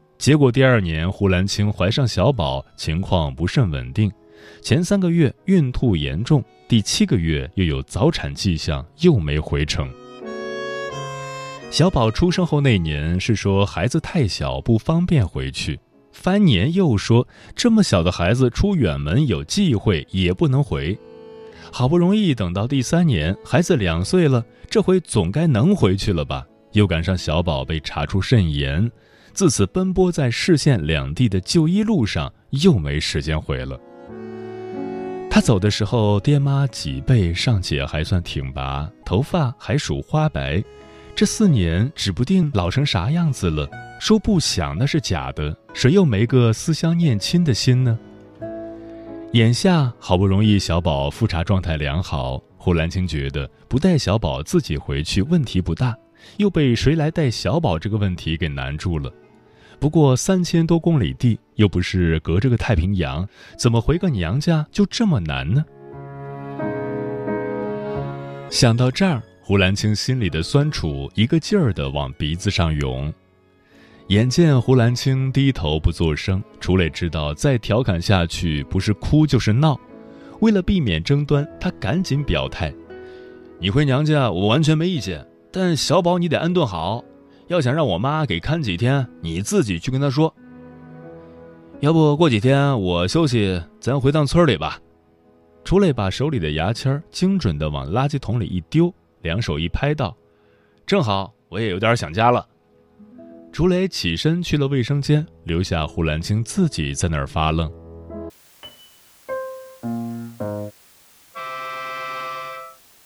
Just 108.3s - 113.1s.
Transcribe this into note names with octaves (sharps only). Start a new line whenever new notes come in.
F#7
C5
A#2
G#2
C5 E5 D6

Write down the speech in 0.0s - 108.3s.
结果第二年胡兰青怀上小宝，情况不甚稳定。前三个月孕吐严重，第七个月又有早产迹象，又没回城。小宝出生后那年是说孩子太小不方便回去，翻年又说这么小的孩子出远门有忌讳，也不能回。好不容易等到第三年，孩子两岁了，这回总该能回去了吧？又赶上小宝被查出肾炎，自此奔波在市县两地的就医路上，又没时间回了。他走的时候，爹妈脊背尚且还算挺拔，头发还属花白，这四年指不定老成啥样子了。说不想那是假的，谁又没个思乡念亲的心呢？眼下好不容易小宝复查状态良好，胡兰清觉得不带小宝自己回去问题不大，又被谁来带小宝这个问题给难住了。不过三千多公里地，又不是隔着个太平洋，怎么回个娘家就这么难呢？想到这儿，胡兰青心里的酸楚一个劲儿的往鼻子上涌。眼见胡兰青低头不作声，楚磊知道再调侃下去不是哭就是闹。为了避免争端，他赶紧表态：“你回娘家我完全没意见，但小宝你得安顿好。要想让我妈给看几天，你自己去跟她说。要不过几天我休息，咱回趟村里吧。”楚磊把手里的牙签精准地往垃圾桶里一丢，两手一拍道：“正好，我也有点想家了。”楚磊起身去了卫生间，留下胡兰青自己在那儿发愣。